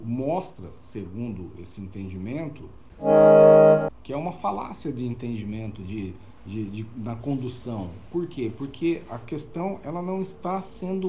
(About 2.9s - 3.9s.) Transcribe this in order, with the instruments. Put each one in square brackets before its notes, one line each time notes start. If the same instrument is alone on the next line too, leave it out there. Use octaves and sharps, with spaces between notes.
[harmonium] D#3 G#3 C#4